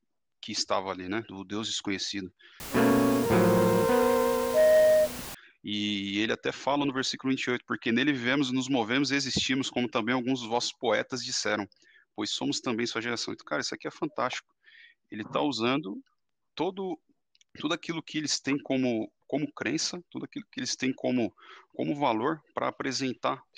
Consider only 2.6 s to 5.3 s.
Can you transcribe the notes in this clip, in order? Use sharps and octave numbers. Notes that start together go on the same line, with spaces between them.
B2 A3 A#3 C#4
A2 F3 F#3 A#4 C5
B3 B4
D#5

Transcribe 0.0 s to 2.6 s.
que estava ali, né, do Deus desconhecido.